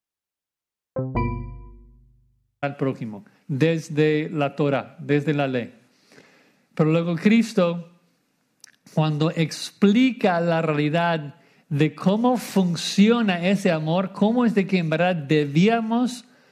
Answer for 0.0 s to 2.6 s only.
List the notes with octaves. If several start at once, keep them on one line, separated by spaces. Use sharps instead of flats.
C3 C4
G1 B2 A#3 F4 B5 D7